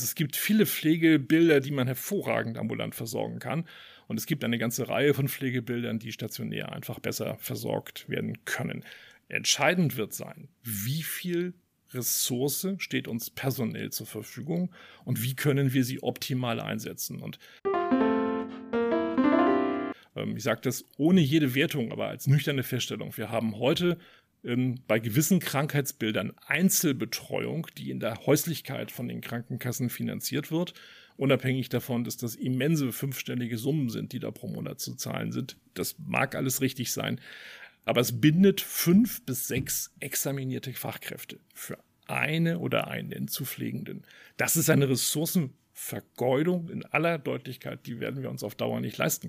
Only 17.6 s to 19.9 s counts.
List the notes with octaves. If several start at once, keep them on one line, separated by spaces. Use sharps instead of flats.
G4
F4
C4
A3
A#3
E4
C4
D4
E4
F4
G4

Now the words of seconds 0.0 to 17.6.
Es gibt viele Pflegebilder, die man hervorragend ambulant versorgen kann. Und es gibt eine ganze Reihe von Pflegebildern, die stationär einfach besser versorgt werden können. Entscheidend wird sein, wie viel Ressource steht uns personell zur Verfügung und wie können wir sie optimal einsetzen. Und